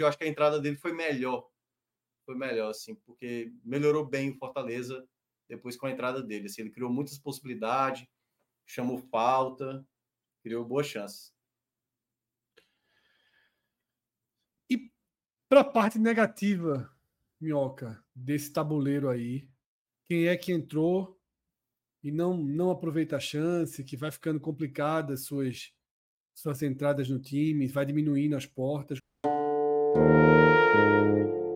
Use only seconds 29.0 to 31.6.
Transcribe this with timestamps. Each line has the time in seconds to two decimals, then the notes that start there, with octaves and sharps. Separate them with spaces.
29.24 D3
29.95 D#2 F3 A#4
30.74 G#2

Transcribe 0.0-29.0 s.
Eu acho que a entrada dele foi melhor. Foi melhor, assim, porque melhorou bem o Fortaleza depois com a entrada dele. Assim, ele criou muitas possibilidades, chamou falta, criou boas chances. Para a parte negativa Minhoca, desse tabuleiro aí? Quem é que entrou e não, não aproveita a chance, que vai ficando complicada suas, suas entradas no time, vai diminuindo as portas?